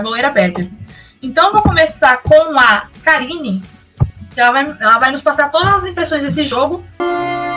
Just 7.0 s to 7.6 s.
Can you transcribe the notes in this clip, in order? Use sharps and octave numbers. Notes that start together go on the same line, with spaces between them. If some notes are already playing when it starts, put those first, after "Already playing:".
Already playing: D4 F4
C3